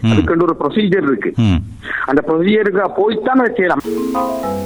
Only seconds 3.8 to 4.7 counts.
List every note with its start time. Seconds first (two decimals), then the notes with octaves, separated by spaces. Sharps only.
3.84 A#3 E4 G#4 A4
3.97 C4
4.14 C5 F5 G5 B5 C6 D#6
4.28 E5
4.43 F#2 G3 B4 G#5 E6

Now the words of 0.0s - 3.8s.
அதுக்கென்று ஒரு ப்ரொசீஜர் இருக்கு. அந்த ப்ரொசீஜருக்கு போய்த்தான் செய்யலாம்.